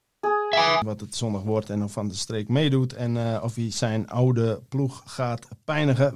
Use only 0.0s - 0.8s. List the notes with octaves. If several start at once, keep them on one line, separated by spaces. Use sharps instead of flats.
G#4
E5 G#5